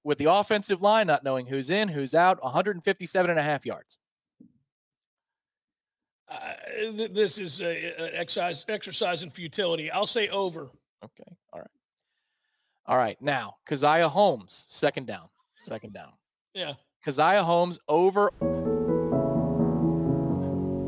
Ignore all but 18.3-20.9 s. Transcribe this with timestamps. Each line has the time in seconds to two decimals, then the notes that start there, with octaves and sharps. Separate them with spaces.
18.41 E2 C#5
18.65 E2 A4
18.88 E3 B4
19.12 C#3 E5
19.35 E2
19.59 E2
19.82 E3
20.06 C#3
20.29 F#2
20.53 F#2